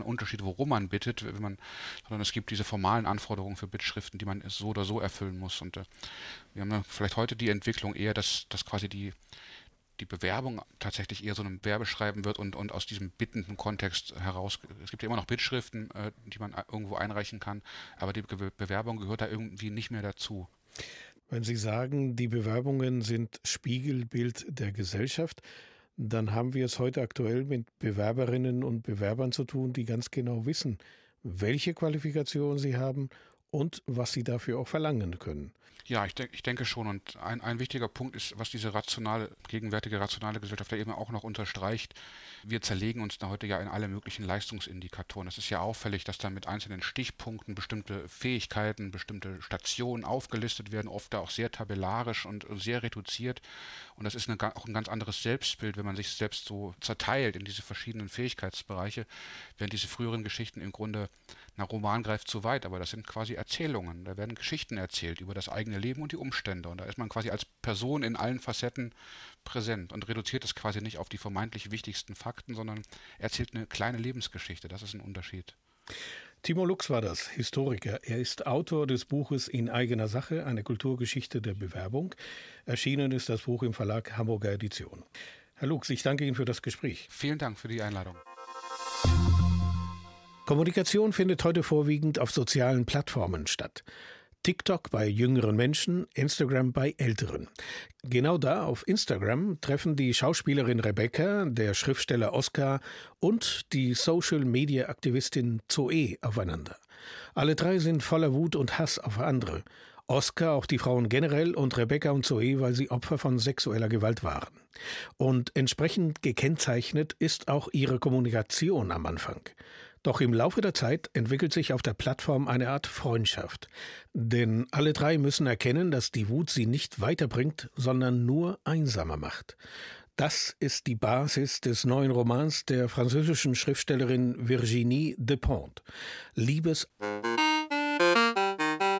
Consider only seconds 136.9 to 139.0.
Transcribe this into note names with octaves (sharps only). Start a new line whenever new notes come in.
G#2
A#2
D#4
D4
F3
A#3
G3
D#3
G3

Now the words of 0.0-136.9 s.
Unterschied, worum man bittet, wenn man, sondern es gibt diese formalen Anforderungen für Bittschriften, die man so oder so erfüllen muss. Und äh, wir haben vielleicht heute die Entwicklung eher, dass, dass quasi die, die Bewerbung tatsächlich eher so einem Werbeschreiben wird und, und aus diesem bittenden Kontext heraus. Es gibt ja immer noch Bittschriften, äh, die man irgendwo einreichen kann, aber die Bewerbung gehört da irgendwie nicht mehr dazu. Wenn Sie sagen, die Bewerbungen sind Spiegelbild der Gesellschaft, dann haben wir es heute aktuell mit Bewerberinnen und Bewerbern zu tun, die ganz genau wissen, welche Qualifikation sie haben und was sie dafür auch verlangen können. Ja, ich, denk, ich denke schon. Und ein, ein wichtiger Punkt ist, was diese rationale, gegenwärtige rationale Gesellschaft ja eben auch noch unterstreicht. Wir zerlegen uns da heute ja in alle möglichen Leistungsindikatoren. Es ist ja auffällig, dass da mit einzelnen Stichpunkten bestimmte Fähigkeiten, bestimmte Stationen aufgelistet werden, oft auch sehr tabellarisch und sehr reduziert. Und das ist eine, auch ein ganz anderes Selbstbild, wenn man sich selbst so zerteilt in diese verschiedenen Fähigkeitsbereiche, während diese früheren Geschichten im Grunde, na, Roman greift zu weit, aber das sind quasi Erzählungen. Da werden Geschichten erzählt über das eigene Leben und die Umstände. Und da ist man quasi als Person in allen Facetten präsent und reduziert es quasi nicht auf die vermeintlich wichtigsten Fakten, sondern erzählt eine kleine Lebensgeschichte. Das ist ein Unterschied. Timo Lux war das, Historiker. Er ist Autor des Buches In eigener Sache, eine Kulturgeschichte der Bewerbung. Erschienen ist das Buch im Verlag Hamburger Edition. Herr Lux, ich danke Ihnen für das Gespräch. Vielen Dank für die Einladung. Kommunikation findet heute vorwiegend auf sozialen Plattformen statt. TikTok bei jüngeren Menschen, Instagram bei älteren. Genau da auf Instagram treffen die Schauspielerin Rebecca, der Schriftsteller Oscar und die Social-Media-Aktivistin Zoe aufeinander. Alle drei sind voller Wut und Hass auf andere. Oscar auf die Frauen generell und Rebecca und Zoe, weil sie Opfer von sexueller Gewalt waren. Und entsprechend gekennzeichnet ist auch ihre Kommunikation am Anfang. Doch im Laufe der Zeit entwickelt sich auf der Plattform eine Art Freundschaft. Denn alle drei müssen erkennen, dass die Wut sie nicht weiterbringt, sondern nur einsamer macht. Das ist die Basis des neuen Romans der französischen Schriftstellerin Virginie Despentes. Liebes